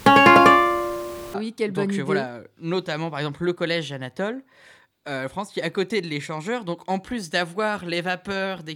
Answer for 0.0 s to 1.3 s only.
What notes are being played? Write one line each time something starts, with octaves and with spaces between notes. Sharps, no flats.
C#4
C#5
F4
F5
D5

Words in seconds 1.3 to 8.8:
Bah oui, quelle bonne donc, idée. Voilà, notamment par exemple le collège Anatole. Euh, France qui est à côté de l'échangeur, donc en plus d'avoir les vapeurs des